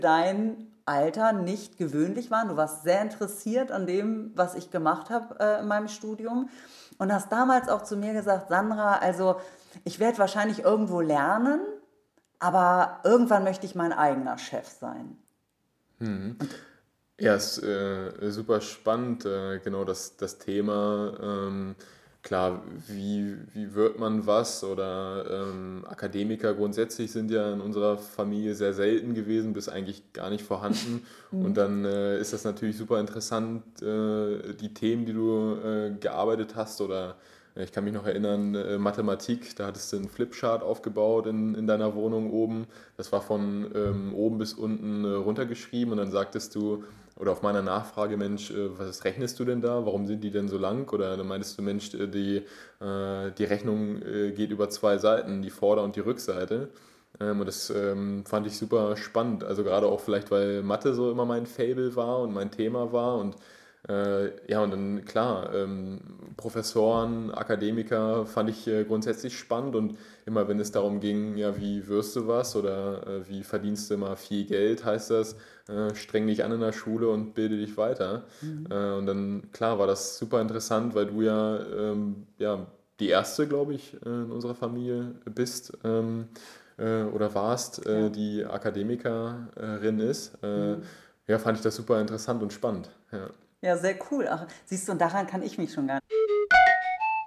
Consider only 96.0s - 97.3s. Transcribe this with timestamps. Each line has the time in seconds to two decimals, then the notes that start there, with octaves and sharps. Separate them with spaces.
96.11 A4
96.28 G#4
96.51 F5 F#5 F#6
96.67 A#6
96.82 F#5
96.99 A5